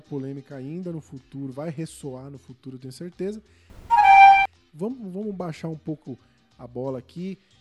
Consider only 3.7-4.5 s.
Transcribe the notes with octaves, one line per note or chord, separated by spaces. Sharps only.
A#5
G#5
G5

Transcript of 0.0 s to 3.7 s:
polêmica ainda no futuro, vai ressoar no futuro, eu tenho certeza.